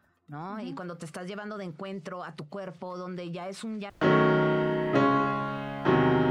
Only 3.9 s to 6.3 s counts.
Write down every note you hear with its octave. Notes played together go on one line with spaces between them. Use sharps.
D#3 F#3 A3 C#4
C#3 G#3 C#4
E2 C3 D#3 F#3